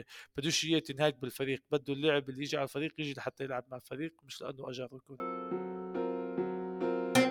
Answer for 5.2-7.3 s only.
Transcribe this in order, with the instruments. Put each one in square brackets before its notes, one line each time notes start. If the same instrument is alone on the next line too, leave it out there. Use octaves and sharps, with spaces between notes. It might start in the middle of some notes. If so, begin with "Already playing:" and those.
Already playing: [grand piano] F#3 C4 F4 A#4 [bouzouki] A4
[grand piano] F#3
C4 F4 A#4
F#3
C4 F4 A#4
[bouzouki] C4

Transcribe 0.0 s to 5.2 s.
بدوش إياه تنهاك بالفريق. بده اللاعب اللي يجي على الفريق يجي لحتى يلعب مع الفريق مش لأنه اجاره يكون